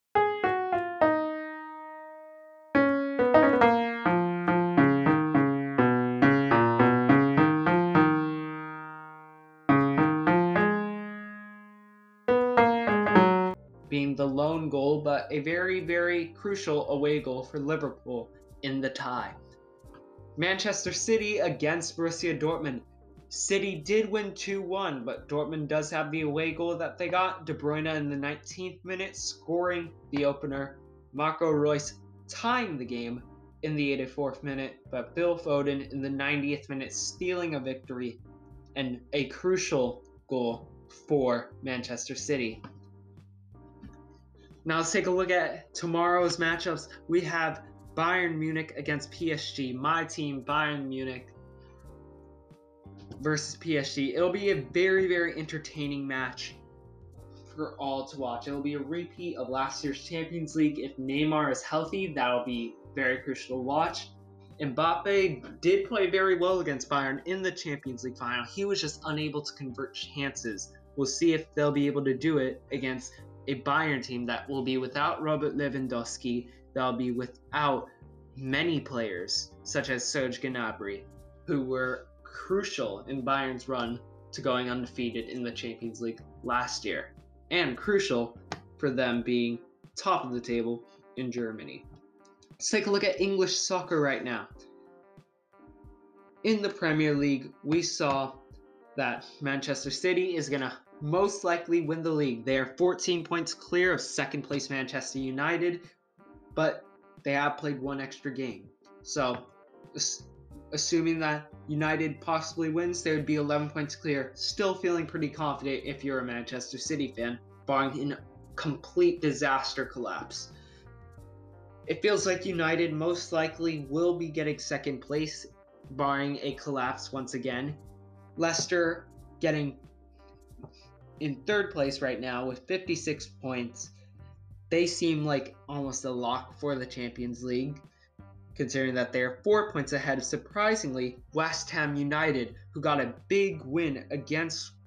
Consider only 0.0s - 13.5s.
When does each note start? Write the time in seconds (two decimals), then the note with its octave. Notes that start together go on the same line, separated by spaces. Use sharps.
0.15 G#4
0.44 F#4
0.72 F4
1.01 D#4
2.75 C#4
3.19 B3
3.34 D#4
3.43 C#4
3.53 B3
3.61 A#3
4.06 F3
4.48 F3
4.77 C#3
5.06 D#3
5.35 C#3
5.78 B2
6.22 C#3
6.51 A#2
6.79 B2
7.09 C#3
7.37 D#3
7.66 F3
7.95 D#3
9.69 C#3
9.98 D#3
10.27 F3
10.56 G#3
12.28 B3
12.57 A#3
12.87 G#3
13.06 G#3
13.15 F#3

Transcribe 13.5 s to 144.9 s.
being the lone goal, but a very, very crucial away goal for Liverpool in the tie. Manchester City against Borussia Dortmund. City did win 2 1, but Dortmund does have the away goal that they got. De Bruyne in the 19th minute scoring the opener. Marco Reus tying the game in the 84th minute, but Phil Foden in the 90th minute stealing a victory and a crucial goal for Manchester City. Now let's take a look at tomorrow's matchups. We have Bayern Munich against PSG. My team, Bayern Munich versus PSG. It'll be a very, very entertaining match for all to watch. It'll be a repeat of last year's Champions League. If Neymar is healthy, that'll be very crucial to watch. Mbappe did play very well against Bayern in the Champions League final. He was just unable to convert chances. We'll see if they'll be able to do it against a Bayern team that will be without Robert Lewandowski, that'll be without many players, such as Serge Gnabry, who were crucial in Bayern's run to going undefeated in the Champions League last year, and crucial for them being top of the table in Germany. Let's take a look at English soccer right now. In the Premier League, we saw that Manchester City is going to most likely win the league. They are 14 points clear of second place Manchester United, but they have played one extra game. So, assuming that United possibly wins, they would be 11 points clear. Still feeling pretty confident if you're a Manchester City fan, barring a complete disaster collapse. It feels like United most likely will be getting second place, barring a collapse once again. Leicester getting in third place right now with 56 points. They seem like almost a lock for the Champions League, considering that they are four points ahead of surprisingly West Ham United, who got a big win against